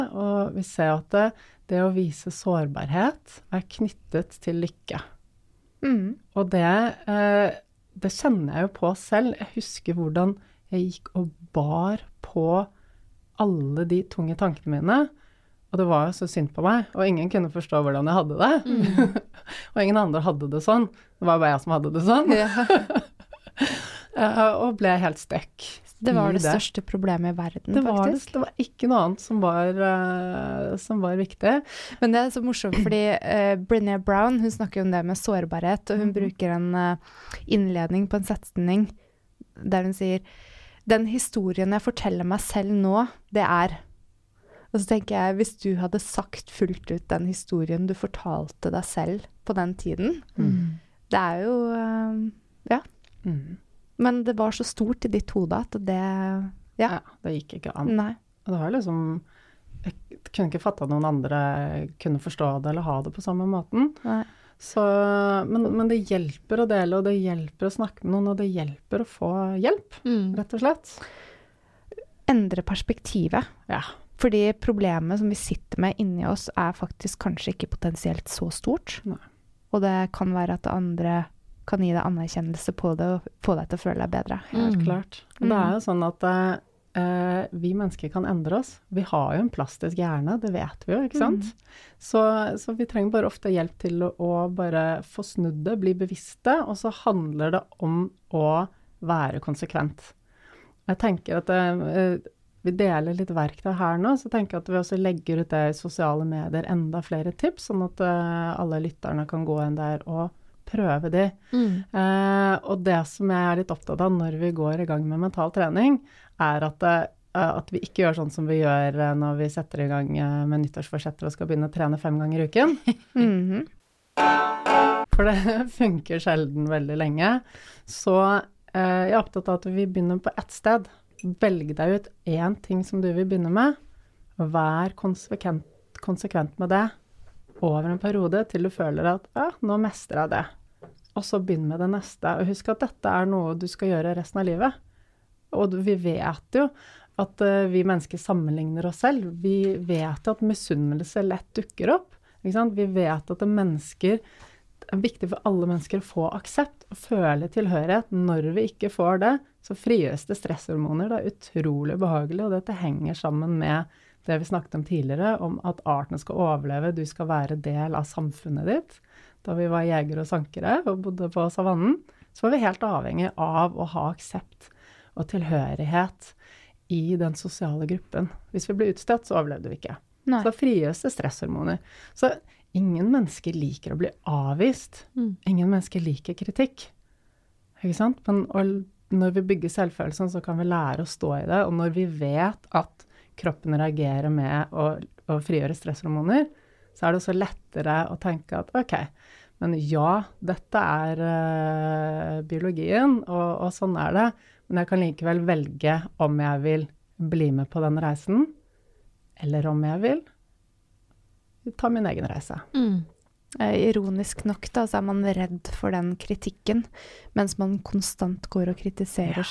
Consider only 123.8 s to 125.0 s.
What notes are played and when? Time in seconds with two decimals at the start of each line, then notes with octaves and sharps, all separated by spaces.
124.17 D3 F#3 A3
124.66 F#3 A3 C#4